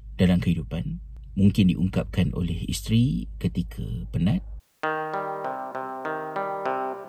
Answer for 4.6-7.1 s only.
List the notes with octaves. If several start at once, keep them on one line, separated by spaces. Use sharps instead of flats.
D#3
G3
C3
C3
D#3
G3
C3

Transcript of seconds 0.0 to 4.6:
dalam kehidupan. Mungkin diungkapkan oleh isteri ketika penat,